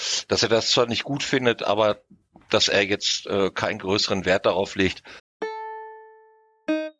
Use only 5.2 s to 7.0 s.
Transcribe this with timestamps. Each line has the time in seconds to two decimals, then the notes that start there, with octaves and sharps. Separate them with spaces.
5.42 A4
6.68 D#4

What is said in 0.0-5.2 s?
dass er das zwar nicht gut findet, aber dass er jetzt äh, keinen größeren Wert darauf legt,